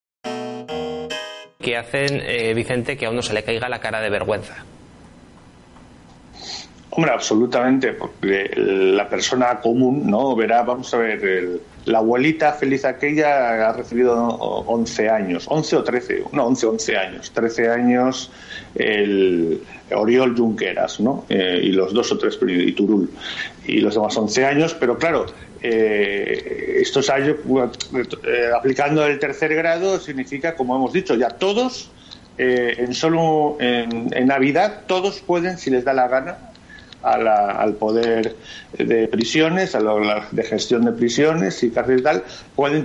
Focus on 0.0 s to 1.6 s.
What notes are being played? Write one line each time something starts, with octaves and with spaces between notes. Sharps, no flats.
B2 A3 D#4
E2 D#3
D#4 G#4 B4 C5 D#5